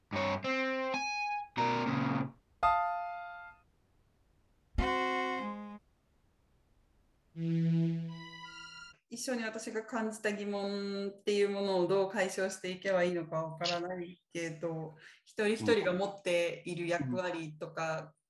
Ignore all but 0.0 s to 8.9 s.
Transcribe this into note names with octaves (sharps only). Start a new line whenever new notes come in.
G2 C#5
C4
G#5
B2 A#4
A#2 C#3
F5 A5 D#6
C4 F#4 C5
G#3
E3
B5
F6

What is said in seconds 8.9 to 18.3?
一緒に私が感じた疑問っていうものをどう解消していけばいいのかわからないけど、一人一人が持っている役割とか、